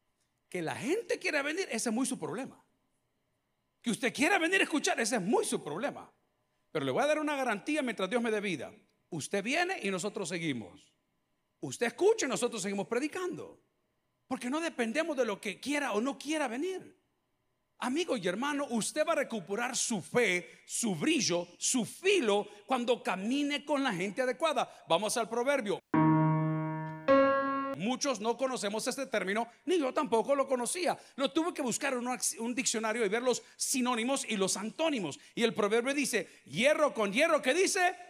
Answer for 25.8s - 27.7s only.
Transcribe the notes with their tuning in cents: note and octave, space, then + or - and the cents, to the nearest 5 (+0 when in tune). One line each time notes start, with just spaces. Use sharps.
D#3 +10
C#4 -30